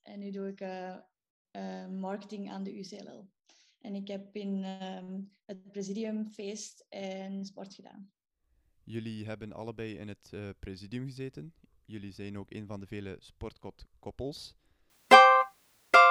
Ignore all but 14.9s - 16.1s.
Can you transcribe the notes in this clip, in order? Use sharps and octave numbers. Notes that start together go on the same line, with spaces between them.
C5 G5 D6
C5 F5 D6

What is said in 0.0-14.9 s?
En nu doe ik uh, uh, marketing aan de UCLL. En ik heb in uh, het presidium feest en sport gedaan. Jullie hebben allebei in het uh, presidium gezeten. Jullie zijn ook een van de vele sportkot-koppels.